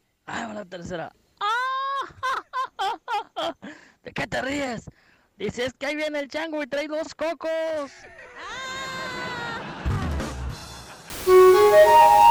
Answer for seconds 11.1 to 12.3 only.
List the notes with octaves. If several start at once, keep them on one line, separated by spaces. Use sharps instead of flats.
F#4
G#4
D#5
A#5
G#5
A#5